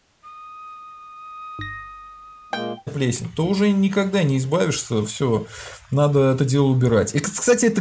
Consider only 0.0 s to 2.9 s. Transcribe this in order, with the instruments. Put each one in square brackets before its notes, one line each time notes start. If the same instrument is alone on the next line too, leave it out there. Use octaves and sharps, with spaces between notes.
[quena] D#6
[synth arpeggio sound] G1 A#6
[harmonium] A#2 G#3 A#3 [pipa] G5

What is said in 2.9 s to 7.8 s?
плесень, то уже никогда не избавишься, все, надо это дело убирать. И, кстати, это